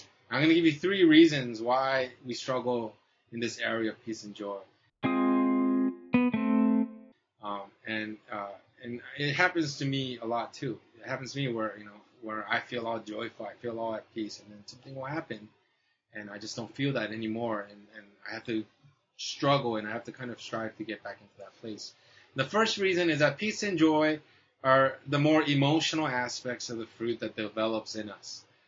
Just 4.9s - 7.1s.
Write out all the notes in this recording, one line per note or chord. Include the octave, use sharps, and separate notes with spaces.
G#3 C4 F4 D#6
B3
A3 C4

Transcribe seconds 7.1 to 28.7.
um, and uh, and it happens to me a lot too. It happens to me where you know where I feel all joyful, I feel all at peace, and then something will happen, and I just don't feel that anymore, and and I have to struggle and I have to kind of strive to get back into that place. The first reason is that peace and joy are the more emotional aspects of the fruit that develops in us.